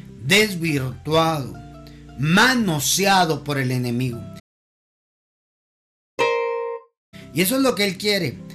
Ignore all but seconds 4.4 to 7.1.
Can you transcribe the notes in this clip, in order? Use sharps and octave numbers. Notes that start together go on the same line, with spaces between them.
A#4 C5